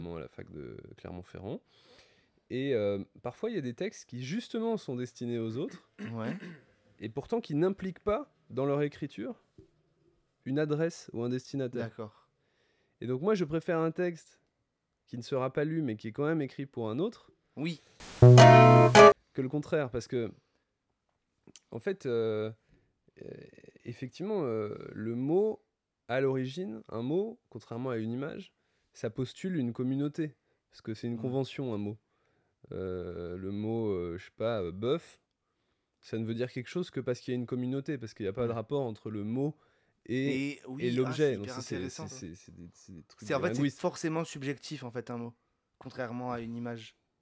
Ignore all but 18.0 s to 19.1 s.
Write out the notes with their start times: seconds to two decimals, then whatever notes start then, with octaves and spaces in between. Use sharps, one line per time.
18.22 B2
18.38 A3 D#4 F4
18.95 G#3 A3 D5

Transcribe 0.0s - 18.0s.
ce moment à la fac de Clermont-Ferrand et euh, parfois il y a des textes qui justement sont destinés aux autres Ouais. et pourtant qui n'impliquent pas dans leur écriture une adresse ou un destinataire. D'accord. Et donc moi, je préfère un texte qui ne sera pas lu, mais qui est quand même écrit pour un autre, Oui.